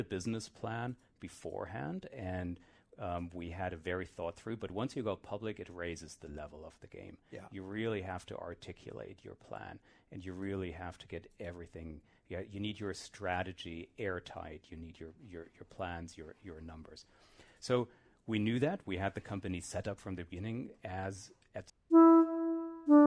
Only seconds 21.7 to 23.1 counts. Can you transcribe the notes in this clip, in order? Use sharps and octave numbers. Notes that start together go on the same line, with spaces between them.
E4
D4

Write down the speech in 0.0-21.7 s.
a business plan beforehand and um, we had a very thought through. But once you go public, it raises the level of the game. Yeah. You really have to articulate your plan, and you really have to get everything. Yeah, you need your strategy airtight. You need your your, your plans, your your numbers. So we knew that we had the company set up from the beginning as at